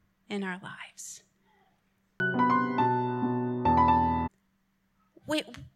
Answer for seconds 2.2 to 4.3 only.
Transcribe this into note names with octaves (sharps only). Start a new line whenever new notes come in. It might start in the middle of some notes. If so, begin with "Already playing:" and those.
Already playing: C3 F#3 F#6
B3 B5
C6
B2 A5
B2
E2 A5
B5
A5